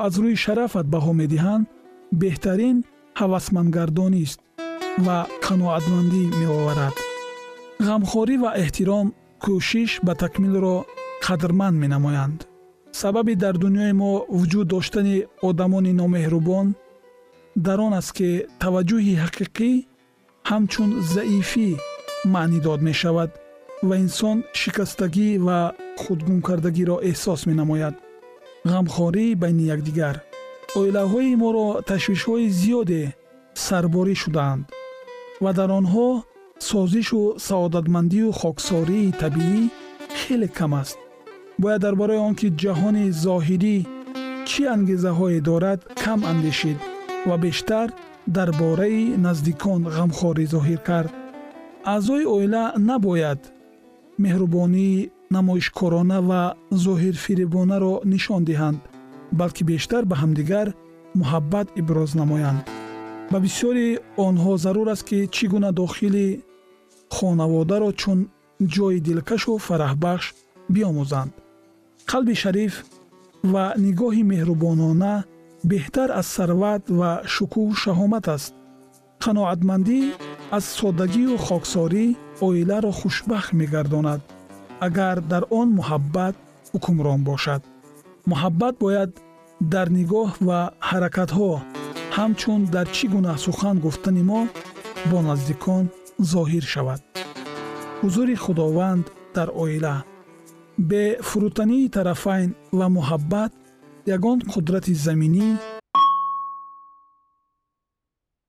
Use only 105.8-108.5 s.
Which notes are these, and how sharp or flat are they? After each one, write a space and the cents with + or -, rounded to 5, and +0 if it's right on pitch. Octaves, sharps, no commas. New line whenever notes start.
C#6 -10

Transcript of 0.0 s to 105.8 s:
аз рӯи шарафат баҳо медиҳанд беҳтарин ҳавасмандгардонист ва қаноатмандӣ меоварад. Ғамхорӣ ва эҳтиром кӯшиш ба такмилро қадрманд менамоянд. Сабаби дар дунёи мо вуҷуд доштани одамони номеҳрубон дар он аст ки таваҷҷӯҳи ҳақиқӣ ҳамчун заифӣ маънӣ дод мешавад ва инсон шикастагӣ ва худгумкардагиро эҳсос менамояд ғамхорӣ байни якдигар оилаҳои моро ташвишҳои зиёде сарборӣ шудаанд ва дар онҳо созишу саодатмандию хоксории табиӣ хеле кам аст бояд дар бораи он ки ҷаҳони зоҳирӣ чӣ ангезаҳое дорад кам андешид Ва бештар дар бораи наздикон ғамхорӣ зоҳир кард. аъзои оила набояд меҳрубонӣ намоишкорона ва зоҳирфиребонаро нишон диҳанд балки бештар ба ҳамдигар муҳаббат иброз намоянд. ба бисёри онҳо зарур аст ки чӣ гуна дохили хонаводаро чун ҷои дилкашу фараҳбахш биомӯзанд. қалби шариф ва нигоҳи меҳрубонона беҳтар аз сарват ва шукӯҳу шаҳомат аст. Қаноатмандӣ аз соддагию хоксорӣ оиларо хушбахт мегардонад агар дар он муҳаббат ҳукмрон бошад. Муҳаббат бояд дар нигоҳ ва ҳаракатҳо ҳамчун дар чӣ гуна сухан гуфтани мо бо наздикон зоҳир шавад. Ҳузури худованд дар оила. Бе фурӯтании тарафайн ва муҳаббат ягон қудрати заминӣ